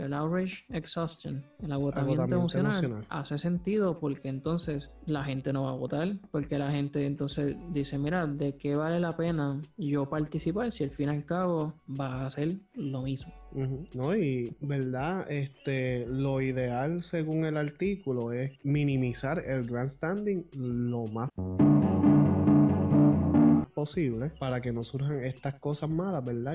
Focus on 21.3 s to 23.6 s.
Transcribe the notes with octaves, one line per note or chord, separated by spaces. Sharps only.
F#2
D3 G#3 D4
F#2
D3 G#3 D4
F#2
D3 G#3 D4
F#2
D3 G#3 D4
F2
D#3 A#3 D4